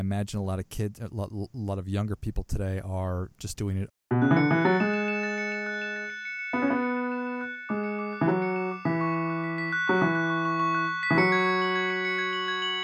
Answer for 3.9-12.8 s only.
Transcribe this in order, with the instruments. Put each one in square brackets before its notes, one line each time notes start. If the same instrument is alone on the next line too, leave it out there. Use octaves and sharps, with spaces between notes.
[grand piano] B2
[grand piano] C#3 [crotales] F#6
[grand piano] E3
[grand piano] D3 [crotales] C#7
[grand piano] E3 [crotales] F#6
[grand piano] F#3 [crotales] A6
[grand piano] G#3 [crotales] E7
[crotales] E7
E7
A6
C#7
E7
F#6
E7
A6
C#7
C#7
C#7
[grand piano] B3 [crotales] C#7
[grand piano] C#4
[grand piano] B3 [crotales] E7
[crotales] C#7
E7
E7
E7
F#6
F#6
[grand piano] G#3 [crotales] D6
[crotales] C#7
D6
F#6
[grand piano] E3
[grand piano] F#3 [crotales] F#6
[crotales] C#7
E7
D6
[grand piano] E3 [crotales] B6
[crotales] C#6
C#6
F#6
B6
B6
F#6
[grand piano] F#3 [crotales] C#6
[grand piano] E3 [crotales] B6
[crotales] F#6
C#6
C#6
C#6
F#6
F#6
B6
[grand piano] E3
[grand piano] F#3 [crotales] C#7
[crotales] G#6
G#6
F#7
G#6
C#7
C#7
G#6
F#7
G#6
F#7